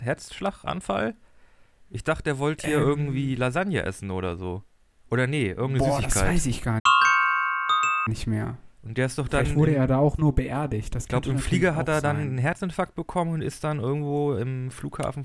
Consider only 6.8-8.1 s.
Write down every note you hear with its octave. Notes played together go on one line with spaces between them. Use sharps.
C6 C#6 D#6 F6 E7 F7
G6 C#7
D#6
E7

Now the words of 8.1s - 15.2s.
nicht mehr. Und der ist doch dann. Vielleicht wurde er da auch nur beerdigt. Das Ich glaube, im Flieger hat er dann sein. einen Herzinfarkt bekommen und ist dann irgendwo im Flughafen